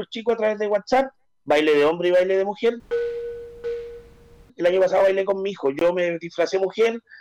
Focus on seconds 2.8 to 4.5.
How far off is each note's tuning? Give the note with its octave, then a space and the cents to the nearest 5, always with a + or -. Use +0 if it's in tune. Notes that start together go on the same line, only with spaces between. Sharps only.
A#4 +20
A#4 +15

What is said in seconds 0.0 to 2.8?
los chicos a través de WhatsApp, baile de hombre y baile de mujer.